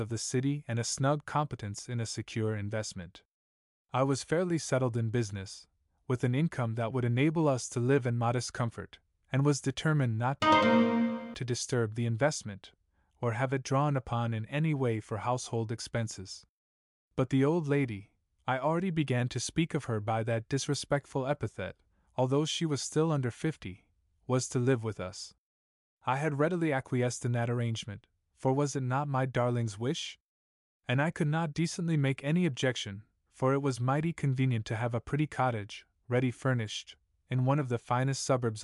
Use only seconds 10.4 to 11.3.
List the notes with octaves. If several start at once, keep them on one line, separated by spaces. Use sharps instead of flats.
D#4
C5
A#3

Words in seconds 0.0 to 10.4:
of the city and a snug competence in a secure investment. I was fairly settled in business, with an income that would enable us to live in modest comfort, and was determined not